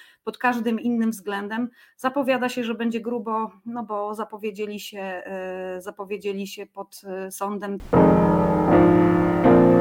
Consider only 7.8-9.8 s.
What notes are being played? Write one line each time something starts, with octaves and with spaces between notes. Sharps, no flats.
F1 F2 D#3 G#3 D#4
A#1 G#2 F3
A#1 A#2 F3 C4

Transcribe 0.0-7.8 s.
pod każdym innym względem. Zapowiada się, że będzie grubo, no bo zapowiedzieli się, e, zapowiedzieli się pod e, sądem